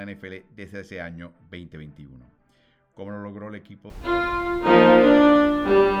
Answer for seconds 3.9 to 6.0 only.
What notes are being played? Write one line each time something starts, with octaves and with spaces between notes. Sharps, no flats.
F4
F3 A#3 D#4
D4
G3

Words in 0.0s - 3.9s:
la NFL desde ese año 2021. ¿Cómo lo logró el equipo